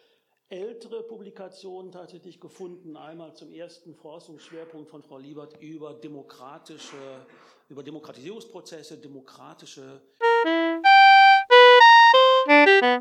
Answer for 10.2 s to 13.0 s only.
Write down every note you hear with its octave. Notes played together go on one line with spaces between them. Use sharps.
A#4
E4
G5
B4
A#5
C5
D4
G4
B3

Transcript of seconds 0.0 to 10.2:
ältere Publikationen tatsächlich gefunden. Einmal zum ersten Forschungsschwerpunkt von Frau Liebert über demokratische, über Demokratisierungsprozesse, demokratische